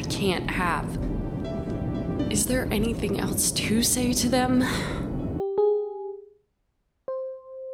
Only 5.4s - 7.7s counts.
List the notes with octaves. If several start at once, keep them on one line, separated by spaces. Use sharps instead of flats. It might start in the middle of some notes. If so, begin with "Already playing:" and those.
Already playing: G4
G#4
C5